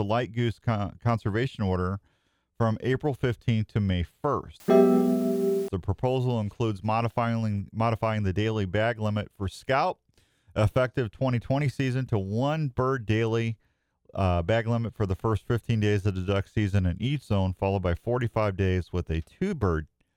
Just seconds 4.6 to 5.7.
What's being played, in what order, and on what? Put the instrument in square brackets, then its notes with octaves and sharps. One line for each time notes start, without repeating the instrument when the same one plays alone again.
[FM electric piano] F#3 G#3 B3 G4 E5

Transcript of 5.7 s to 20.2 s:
The proposal includes modifying modifying the daily bag limit for scaup effective 2020 season to one bird daily uh, bag limit for the first 15 days of the duck season in each zone, followed by 45 days with a two bird